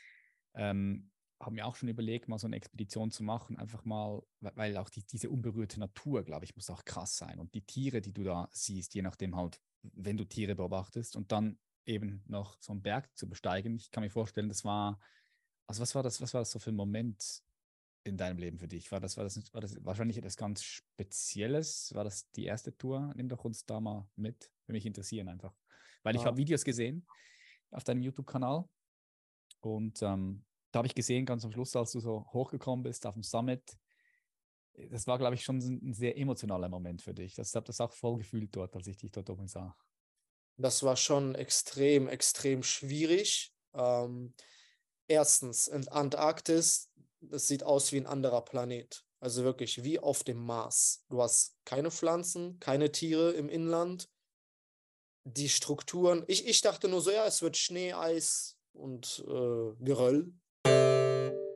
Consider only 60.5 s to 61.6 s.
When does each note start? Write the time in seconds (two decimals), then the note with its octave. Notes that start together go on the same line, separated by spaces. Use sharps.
60.65 C3 G4 A4 D5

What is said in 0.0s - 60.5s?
Ähm, habe mir auch schon überlegt, mal so eine Expedition zu machen, einfach mal, weil auch die, diese unberührte Natur, glaube ich, muss auch krass sein. Und die Tiere, die du da siehst, je nachdem halt, wenn du Tiere beobachtest und dann eben noch so einen Berg zu besteigen. Ich kann mir vorstellen, das war, also was war das, was war das so für ein Moment, in deinem Leben für dich? War das, war das, war das wahrscheinlich etwas ganz Spezielles? War das die erste Tour? Nimm doch uns da mal mit. Für mich interessieren einfach. Weil ich habe Videos gesehen auf deinem YouTube-Kanal und ähm, da habe ich gesehen, ganz am Schluss, als du so hochgekommen bist auf dem Summit, das war, glaube ich, schon ein sehr emotionaler Moment für dich. Ich habe das auch voll gefühlt dort, als ich dich dort oben sah. Das war schon extrem, extrem schwierig. Ähm, erstens, in Antarktis, das sieht aus wie ein anderer Planet. Also wirklich wie auf dem Mars. Du hast keine Pflanzen, keine Tiere im Inland. Die Strukturen, ich, ich dachte nur so, ja, es wird Schnee, Eis und äh, Geröll.